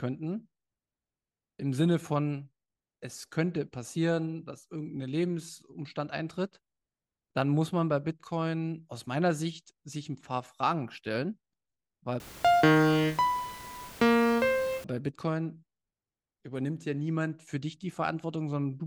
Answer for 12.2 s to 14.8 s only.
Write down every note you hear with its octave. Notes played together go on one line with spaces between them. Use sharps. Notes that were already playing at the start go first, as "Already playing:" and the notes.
F5
D#3
B5
A#3
C5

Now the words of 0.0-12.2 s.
könnten, im Sinne von, es könnte passieren, dass irgendein Lebensumstand eintritt, dann muss man bei Bitcoin aus meiner Sicht sich ein paar Fragen stellen, weil